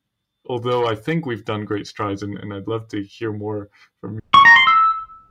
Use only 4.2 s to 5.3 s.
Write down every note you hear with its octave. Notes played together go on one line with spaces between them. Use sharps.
C#6
A#5
C6
E6